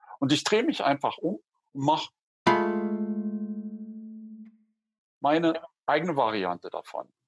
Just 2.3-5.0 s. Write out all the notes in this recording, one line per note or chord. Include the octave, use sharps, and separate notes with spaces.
G#3 A3 F4 F5 B5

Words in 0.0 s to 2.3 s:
Und ich drehe mich einfach um und mache